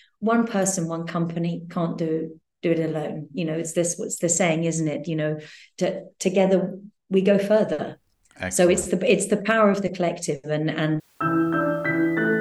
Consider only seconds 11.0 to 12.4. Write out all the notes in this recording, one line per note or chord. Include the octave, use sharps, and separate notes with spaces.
E3 E6 G6
D4 E6 G6
E3 G6 B6
A3 F#6 A6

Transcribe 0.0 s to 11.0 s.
one person, one company can't do do it alone. You know, it's this what's the saying, isn't it? You know, to, together we go further. Excellent. So it's the it's the power of the collective, and and